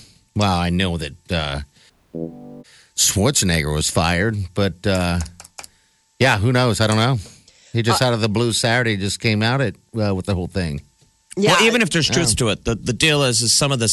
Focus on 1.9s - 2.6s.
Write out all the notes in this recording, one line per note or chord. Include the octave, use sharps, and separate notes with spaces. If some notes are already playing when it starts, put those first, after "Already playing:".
E2 D3 G3 B3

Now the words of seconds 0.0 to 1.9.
Well, I know that uh,